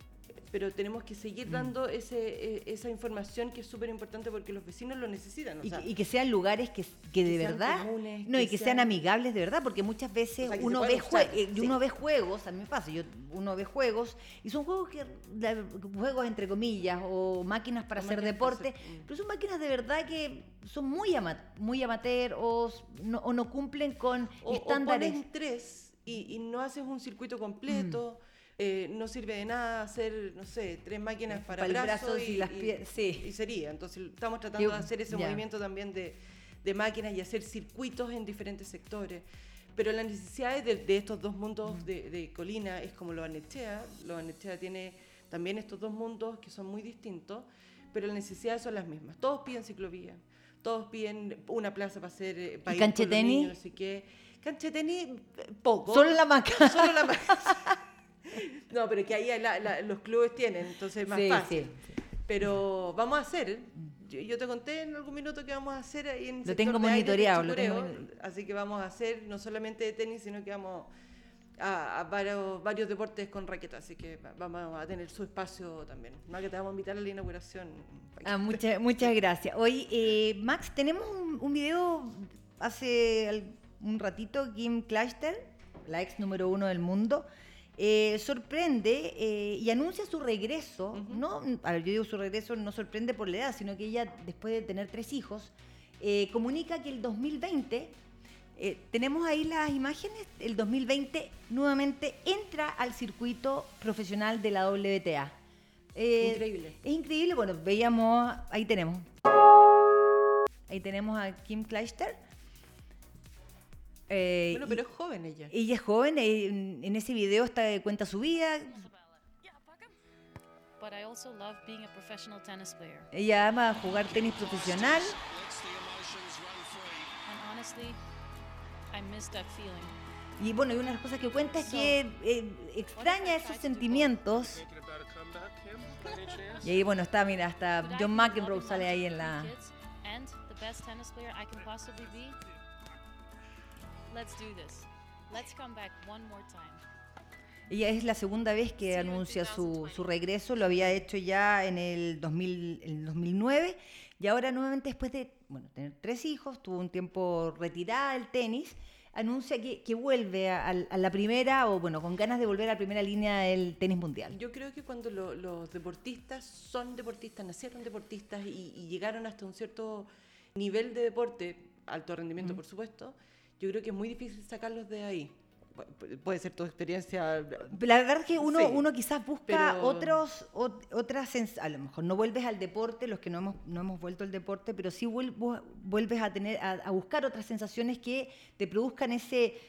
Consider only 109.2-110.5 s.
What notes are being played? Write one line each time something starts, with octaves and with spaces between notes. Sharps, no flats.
G#4 C#5 E5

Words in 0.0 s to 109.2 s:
pero tenemos que seguir dando ese, eh, esa información que es súper importante porque los vecinos lo necesitan. o Y, que- y que sean lugares que, que de que verdad, comunes, no, y que sean, sean- amigables de verdad, porque muchas veces O sea, uno, ve usar, eh, sí. uno ve juegos, a mí me pasa, yo, uno ve juegos, y son juegos que, juegos entre comillas, o máquinas para O hacer máquinas para deporte, hacer- mm. pero son máquinas de verdad que son muy, ama- muy amateur o, no, o no cumplen con o, o estándares. pones tres y, y no haces un circuito completo. Eh, no sirve de nada hacer, no sé, tres máquinas para, Para brazos brazo y las pie- sí. y sería. Entonces estamos tratando Yo- de hacer ese movimiento también de, de máquinas y hacer circuitos en diferentes sectores. Pero las necesidades de, de estos dos mundos Mm. de, de Colina es como lo Anechea. Lo Anechea tiene también estos dos mundos que son muy distintos, pero las necesidades son las mismas. Todos piden ciclovía, todos piden una plaza para hacer eh, para ¿Y ir con cancha los de tenis? niños, no sé qué. Cancha de tenis, eh, poco. Solo la maca. Solo la No, pero que ahí la- la- los clubes tienen, entonces es más Sí, fácil. sí, Pero vamos a hacer. Yo, yo te conté en algún minuto que vamos a hacer ahí en Lo tengo aire monitoreado, lo tengo- Así que vamos a hacer no solamente de tenis, sino que vamos a, a varios, varios deportes con raqueta. Así que va- vamos a tener su espacio también. No que te vamos a invitar a la inauguración. Ah, muchas, muchas gracias. Hoy, eh, Max, tenemos un, un video hace un ratito, Kim Clijster, la ex número uno del mundo, eh, sorprende eh, y anuncia su regreso. no, a ver, yo digo su regreso no sorprende por la edad, sino que ella, después de tener tres hijos, eh, comunica que el 2020, eh, tenemos ahí las imágenes, el 2020 nuevamente entra al circuito profesional de la WTA. Increíble. Es increíble, bueno, veíamos, ahí tenemos,